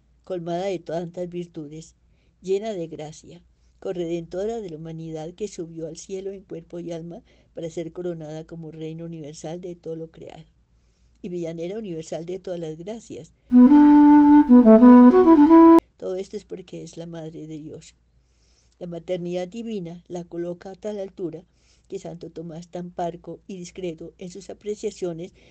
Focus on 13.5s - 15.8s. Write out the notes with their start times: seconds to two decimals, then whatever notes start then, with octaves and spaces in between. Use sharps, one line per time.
13.52 B3
13.68 D4
14.48 B3
14.64 A3
14.79 B3
15.11 F#4
15.24 E4
15.36 D4
15.48 E4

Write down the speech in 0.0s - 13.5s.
colmada de tantas virtudes, llena de gracia, corredentora de la humanidad que subió al cielo en cuerpo y alma para ser coronada como reina universal de todo lo creado y villanera universal de todas las gracias.